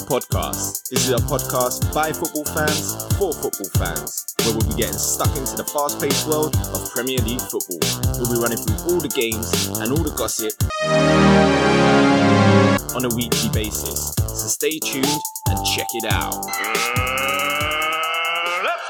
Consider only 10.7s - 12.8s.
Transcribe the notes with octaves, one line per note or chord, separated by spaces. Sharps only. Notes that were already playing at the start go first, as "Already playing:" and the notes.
Already playing: D#5
D#2 D#3 G3 C#4
G5
C#3 F3 G#3 C#4 G5
F5
G#2 G3 C#4 C5
C#5